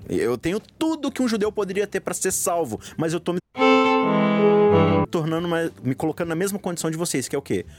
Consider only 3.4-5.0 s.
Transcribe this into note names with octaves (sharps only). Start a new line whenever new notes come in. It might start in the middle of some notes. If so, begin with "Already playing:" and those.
C4 A4
E3 G#3
G#4
G2 E3